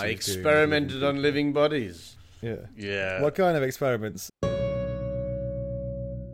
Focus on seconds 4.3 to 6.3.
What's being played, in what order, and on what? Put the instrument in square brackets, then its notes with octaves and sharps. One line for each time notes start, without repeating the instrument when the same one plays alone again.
[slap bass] B1 A#2 D3 [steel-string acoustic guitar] C#5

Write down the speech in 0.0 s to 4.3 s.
I he was doing. experimented on living bodies. Yeah. Yeah. What kind of experiments?